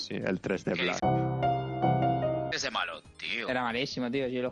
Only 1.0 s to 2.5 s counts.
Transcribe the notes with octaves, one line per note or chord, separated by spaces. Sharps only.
C2 C3 E3 F#5
F5
C2 C3 E3 F#5
F5
D#5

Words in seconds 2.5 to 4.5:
dices de malo, tío? Era malísimo, tío. Yo lo